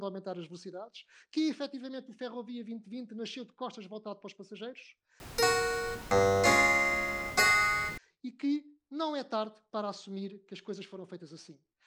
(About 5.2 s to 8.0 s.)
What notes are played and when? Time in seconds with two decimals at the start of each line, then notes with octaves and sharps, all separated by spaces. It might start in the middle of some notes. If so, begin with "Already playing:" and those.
5.38 F#4 A#4
6.11 G2
6.44 G#3 C#4 F4
7.38 F#4 G#4 D#5 F#5